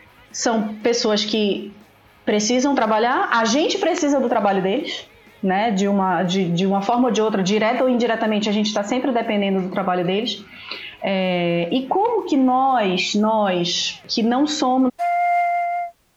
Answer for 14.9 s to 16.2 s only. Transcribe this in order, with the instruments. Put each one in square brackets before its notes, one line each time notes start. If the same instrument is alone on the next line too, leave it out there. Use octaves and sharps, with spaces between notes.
[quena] F5